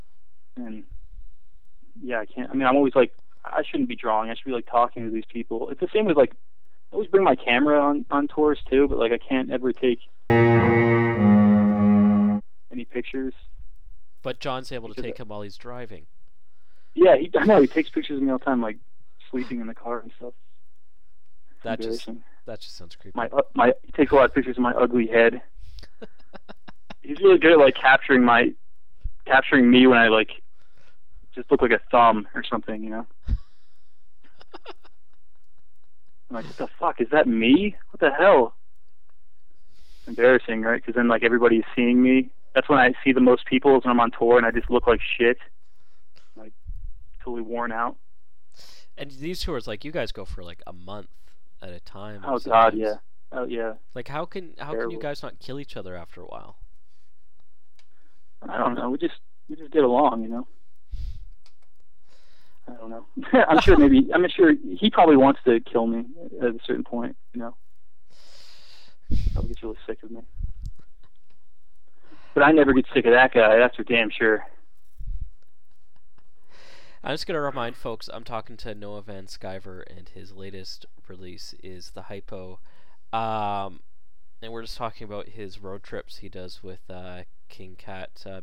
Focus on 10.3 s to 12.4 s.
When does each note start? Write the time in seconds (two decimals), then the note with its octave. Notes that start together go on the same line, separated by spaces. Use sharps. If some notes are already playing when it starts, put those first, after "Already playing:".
Already playing: A#2
10.62 A#2
11.18 G#2
11.73 G#2